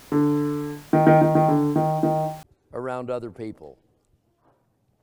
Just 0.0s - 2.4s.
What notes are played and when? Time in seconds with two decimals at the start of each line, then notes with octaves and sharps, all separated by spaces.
0.12 D3
0.93 D#3
1.07 D#3
1.22 D#3
1.35 D#3
1.48 D3
1.76 D#3
2.03 D#3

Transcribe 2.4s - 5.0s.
around other people.